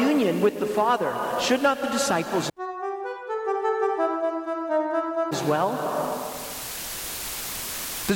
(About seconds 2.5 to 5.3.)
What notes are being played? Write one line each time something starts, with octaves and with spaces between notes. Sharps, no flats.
F#4
G4
B4
A4
G4
A4
G4
E4
E4
E4
D#4
E4
E4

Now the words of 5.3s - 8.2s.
as well? The